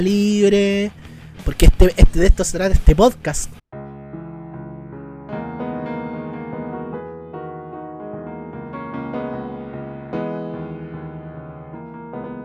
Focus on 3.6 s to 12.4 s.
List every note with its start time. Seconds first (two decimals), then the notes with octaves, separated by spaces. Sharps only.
3.72 C#2 G#3
4.13 E3
4.53 C#2
4.92 C#3
5.29 G#3
5.32 E2 A#3
5.59 G#3 B3
5.73 D#3
5.86 A#3
6.13 D#3 G#3
6.33 A#3
6.53 E2 G#3 B3
6.73 F#4 A#4
6.93 E2 G#4 B4
7.33 D#3 F#4 A#4
7.73 D#3 D#4 F#4
8.00 G#3
8.13 E2
8.27 A#3
8.53 C#2 A#3
8.73 A#3 C#4
8.93 C#2 A#3 C#4
9.13 G#3 B3
9.33 C#2
9.73 C#2
10.13 E3 G#3 B3
10.53 D#2
10.93 D#2
11.34 C#3
11.73 E3 A#3
11.94 A#3
12.13 C#2 G#3 B3
12.24 B3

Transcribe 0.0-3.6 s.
libre. Porque este, este, de esto se trata este podcast.